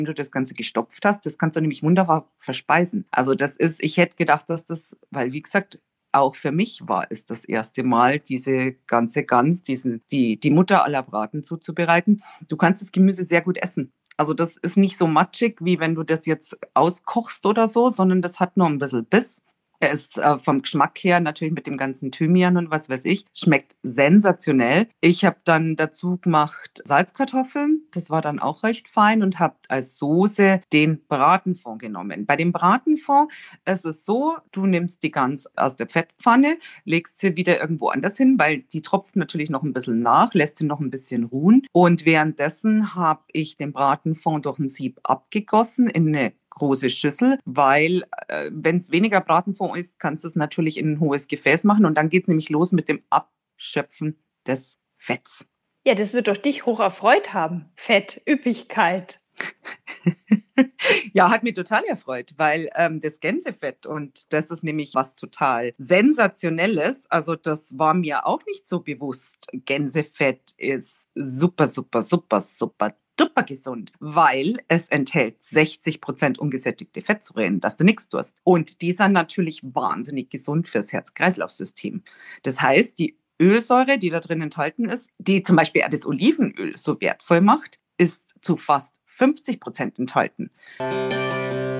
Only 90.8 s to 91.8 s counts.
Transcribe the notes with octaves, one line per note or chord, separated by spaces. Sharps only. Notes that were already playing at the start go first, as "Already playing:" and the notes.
Already playing: C3 E5 A5
G3
C3 D5 G5
G3
C3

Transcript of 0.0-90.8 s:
du das Ganze gestopft hast, das kannst du nämlich wunderbar verspeisen. Also das ist, ich hätte gedacht, dass das, weil wie gesagt, auch für mich war es das erste Mal, diese ganze Gans, diesen, die, die Mutter aller Braten zuzubereiten. Du kannst das Gemüse sehr gut essen. Also das ist nicht so matschig, wie wenn du das jetzt auskochst oder so, sondern das hat nur ein bisschen Biss. Er ist äh, vom Geschmack her natürlich mit dem ganzen Thymian und was weiß ich, schmeckt sensationell. Ich habe dann dazu gemacht Salzkartoffeln, das war dann auch recht fein und habe als Soße den Bratenfond genommen. Bei dem Bratenfond ist es so, du nimmst die Gans aus der Fettpfanne, legst sie wieder irgendwo anders hin, weil die tropft natürlich noch ein bisschen nach, lässt sie noch ein bisschen ruhen und währenddessen habe ich den Bratenfond durch ein Sieb abgegossen in eine große Schüssel, weil äh, wenn es weniger Bratenfond ist, kannst du es natürlich in ein hohes Gefäß machen und dann geht es nämlich los mit dem Abschöpfen des Fetts. Ja, das wird doch dich hoch erfreut haben. Fett, Üppigkeit. ja, hat mich total erfreut, weil ähm, das Gänsefett und das ist nämlich was total sensationelles. Also das war mir auch nicht so bewusst. Gänsefett ist super, super, super, super super gesund, weil es enthält 60 Prozent ungesättigte Fettsäuren, dass du nichts tust. Und die sind natürlich wahnsinnig gesund fürs Herz-Kreislauf-System. Das heißt, die Ölsäure, die da drin enthalten ist, die zum Beispiel auch das Olivenöl so wertvoll macht, ist zu fast 50 Prozent enthalten.